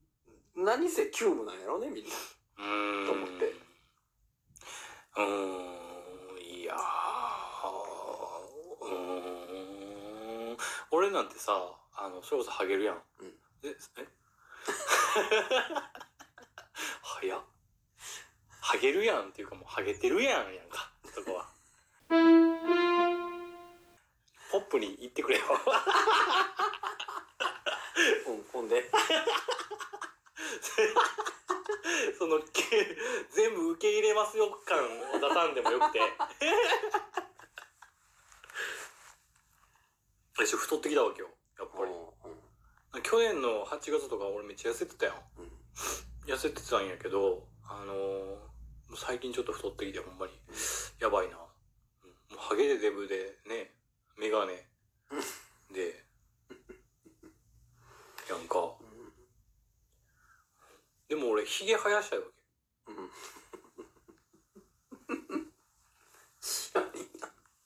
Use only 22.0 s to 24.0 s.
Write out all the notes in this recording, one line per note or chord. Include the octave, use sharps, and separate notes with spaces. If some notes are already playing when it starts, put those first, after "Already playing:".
E4
F4